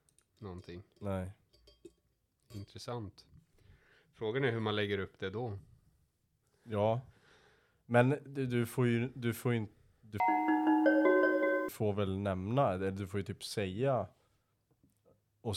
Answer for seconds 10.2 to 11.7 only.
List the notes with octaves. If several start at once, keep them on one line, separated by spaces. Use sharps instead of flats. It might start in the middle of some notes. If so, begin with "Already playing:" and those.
Already playing: F#5 A#5
D#4
D#4
D#4
C#5
F#4
C#5
F#4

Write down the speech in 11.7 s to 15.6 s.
får väl nämna, eller du får ju typ säga och